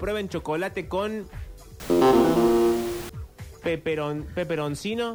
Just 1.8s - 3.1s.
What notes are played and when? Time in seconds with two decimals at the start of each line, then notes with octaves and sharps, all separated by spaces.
1.90 F2
2.01 C3
2.13 A#2
2.24 E3
2.36 A#2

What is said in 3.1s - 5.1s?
peperon, peperoncino.